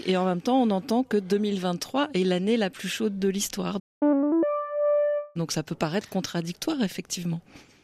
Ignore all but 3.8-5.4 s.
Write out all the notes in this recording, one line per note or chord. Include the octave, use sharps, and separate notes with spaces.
D4
C#4
D4
E4
D5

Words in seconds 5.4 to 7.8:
donc ça peut paraître contradictoire effectivement.